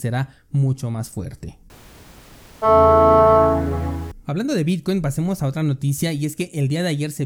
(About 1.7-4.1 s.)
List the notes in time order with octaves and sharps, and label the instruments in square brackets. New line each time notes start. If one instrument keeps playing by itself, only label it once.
[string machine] E2 C#3 E3 [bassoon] A3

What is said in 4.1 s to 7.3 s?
Hablando de Bitcoin, pasemos a otra noticia y es que el día de ayer se